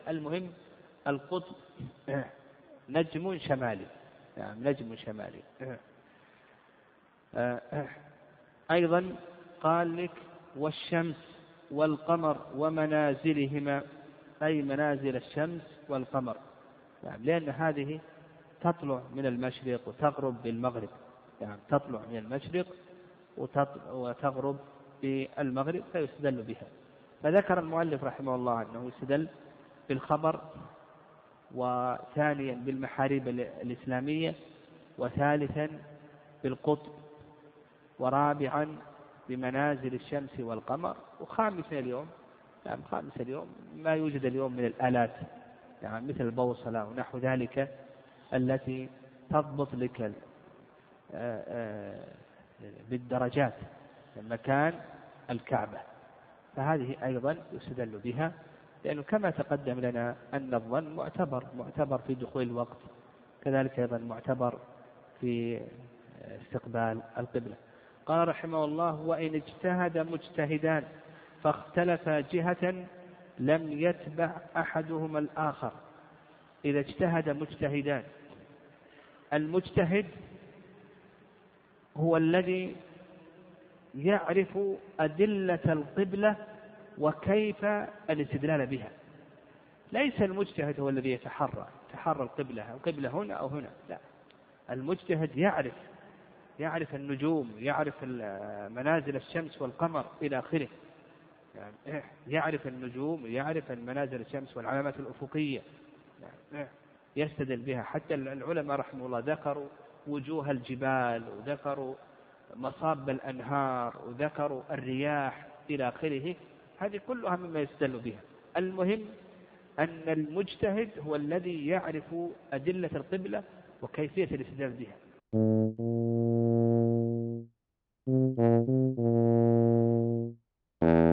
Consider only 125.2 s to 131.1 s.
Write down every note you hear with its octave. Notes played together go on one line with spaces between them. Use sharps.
A2
A#2
C3
A#2
C3
A#2
E2